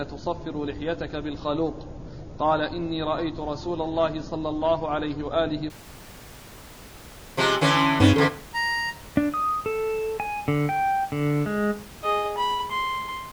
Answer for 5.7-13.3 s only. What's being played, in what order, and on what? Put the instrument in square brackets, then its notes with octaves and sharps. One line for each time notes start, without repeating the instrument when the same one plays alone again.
[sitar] C3 F3 G#3
D3 E3 C#4
[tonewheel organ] G2 C4 D#4 [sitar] C#3 B3
[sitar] E2 D3 [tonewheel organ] A4
[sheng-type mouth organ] A#5
[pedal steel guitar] D4
D#6
A4
G#5
D3
G5
D3
G#3
[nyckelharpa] G#4 D#5
B5
C6